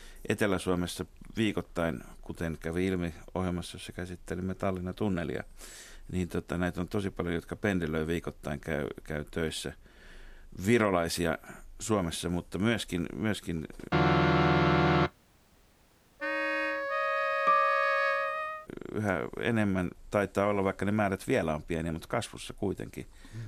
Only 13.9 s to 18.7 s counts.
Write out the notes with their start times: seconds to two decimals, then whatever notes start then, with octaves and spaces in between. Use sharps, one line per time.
13.92 E2 D3 F#3 F4
16.22 D#4 C#5
16.91 D#5
17.47 D6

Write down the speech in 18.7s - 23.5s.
yhä enemmän taitaa olla, vaikka ne määrät vielä on pieniä, mutta kasvussa kuitenkin mm.